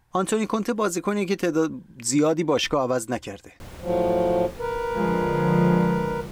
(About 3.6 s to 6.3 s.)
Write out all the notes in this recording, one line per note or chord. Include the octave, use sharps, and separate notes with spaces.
A2 F3 F#3
A#4 B4
D3 F3 G#3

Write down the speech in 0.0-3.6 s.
آنتونی کنته بازیکنی که تعداد زیادی باشگاه عوض نکرده.